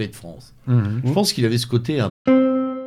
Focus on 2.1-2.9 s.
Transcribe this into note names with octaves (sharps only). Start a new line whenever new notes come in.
C4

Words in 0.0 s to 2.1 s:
de France. Mhm. Je pense qu'il avait ce côté un